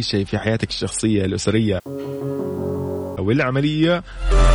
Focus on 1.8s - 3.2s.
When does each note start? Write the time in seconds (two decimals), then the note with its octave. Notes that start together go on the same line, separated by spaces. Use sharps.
1.86 C#3
2.04 C#3
2.21 C#3
2.39 F#2
2.57 F#1
2.75 C#3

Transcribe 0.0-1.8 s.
شيء في حياتك الشخصية الأسرية